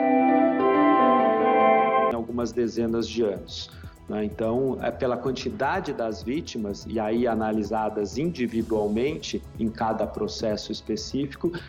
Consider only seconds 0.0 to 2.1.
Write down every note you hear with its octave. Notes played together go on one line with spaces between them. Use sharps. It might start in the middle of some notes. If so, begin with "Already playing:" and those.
Already playing: C4 D4 B4 E5 G5
E4
D4
E4
G4 C5 E5 G5 C6
D4
E4
B3
A3
B3 C5 E5 G5 C6
A3
A3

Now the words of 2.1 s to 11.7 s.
algumas dezenas de anos. Né? Então, é pela quantidade das vítimas, e aí analisadas individualmente em cada processo específico,